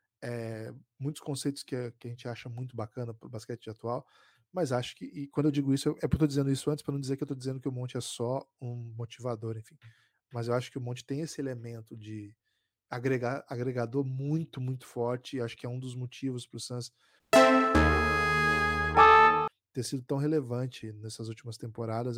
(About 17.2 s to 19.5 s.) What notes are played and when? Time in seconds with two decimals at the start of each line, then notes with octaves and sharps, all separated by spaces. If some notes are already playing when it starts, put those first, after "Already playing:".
17.33 C4 A4 E5 E6
17.75 D#2 G#4
18.97 A4 G#5 D6 D#6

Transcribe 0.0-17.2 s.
é, muitos conceitos que, que, a gente acha muito bacana para o basquete atual, mas acho que, e quando eu digo isso, é porque eu estou dizendo isso antes para não dizer que eu estou dizendo que o Monte é só um motivador, enfim, mas eu acho que o Monte tem esse elemento de agregar, agregador muito, muito forte. E acho que é um dos motivos para o Suns